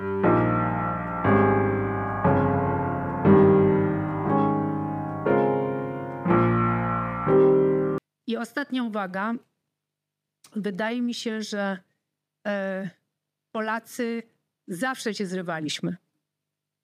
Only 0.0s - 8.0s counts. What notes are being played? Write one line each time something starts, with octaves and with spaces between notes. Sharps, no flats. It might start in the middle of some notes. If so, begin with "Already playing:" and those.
Already playing: G2
A#1 A#2 F3 A#3 D#4
G#1 G#2 G3 C#4 G#4
G1 F2 C#3
G#1 G2 D#3 G3
G#2 D#3 G#3 C#4
C#3 G#3 C4 F4 A#4
A#1 A#2 F3
D#3 G3 C4 G4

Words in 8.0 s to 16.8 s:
I ostatnia uwaga. Wydaje mi się, że e, Polacy zawsze się zrywaliśmy.